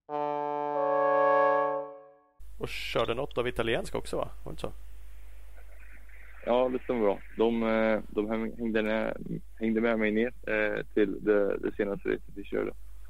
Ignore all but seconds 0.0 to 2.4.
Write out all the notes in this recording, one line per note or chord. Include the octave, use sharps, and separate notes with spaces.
D3
C#5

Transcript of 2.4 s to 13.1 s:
och körde något av italienska också va? Var det inte så? Ja, det stämmer bra. De, eh, de hängde, ner, hängde med mig ner eh, till det, det senaste racet vi körde.